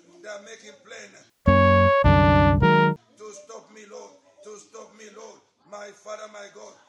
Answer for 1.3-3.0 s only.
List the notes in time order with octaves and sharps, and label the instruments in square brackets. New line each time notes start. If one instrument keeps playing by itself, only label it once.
[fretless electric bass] F#2 A#3 C#4 [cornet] C#5
[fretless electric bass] C2 F#2 D3 [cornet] D4
[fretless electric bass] D#3 F#3 G#3 [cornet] A#4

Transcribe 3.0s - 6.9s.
to stop me, Lord. To stop me, Lord. My Father, my God.